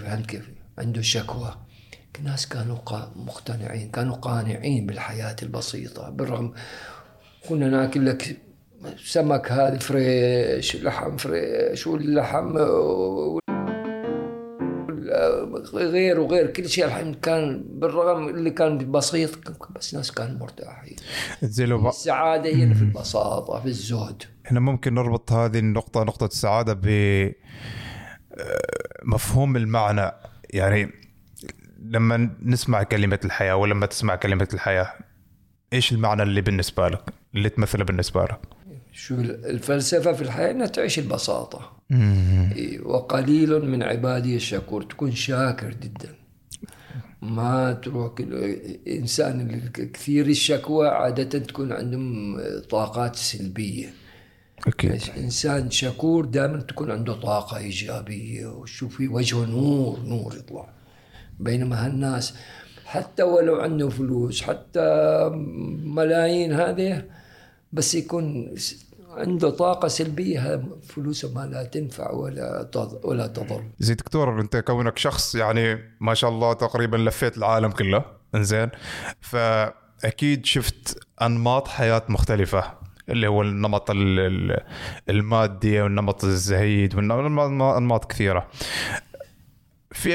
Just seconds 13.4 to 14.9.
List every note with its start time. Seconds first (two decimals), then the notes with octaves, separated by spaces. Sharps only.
13.48 G2 D3 F3 G3
13.67 A3
13.84 A3
14.03 F2 C3 D#3 A#3
14.59 F2 D3 F3